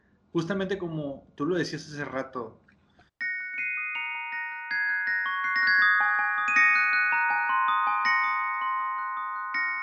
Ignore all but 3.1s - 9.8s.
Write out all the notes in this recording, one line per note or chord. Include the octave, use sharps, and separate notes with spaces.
F#6 A#6 C#7
F#6
C#7
F#6 C7 D#7
D#6
A#5 C#7 F7
A#5
F#6 A#6
F#6
F#6 G#6 C7
F#6
F#6 A#6
C#6
F#6 C7
A#6
F#6 G#6
D#6 A#6
G#5
G#5
D#6
D#7
D#6 A#6 C#7
F#6
F#6
A#5
G#5
C6
D#6
G#5
C6 A#6 C#7
D#6
D#6
C6
D#6
F#6
D#6
F#6
F6 A#6 C#7